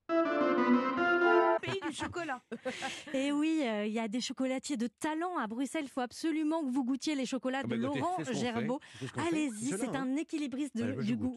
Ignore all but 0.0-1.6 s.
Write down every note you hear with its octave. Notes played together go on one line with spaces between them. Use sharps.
E4
D4 F4 A4 D5
C4
B3
C4
F4
F4 A4 E5 G5 B5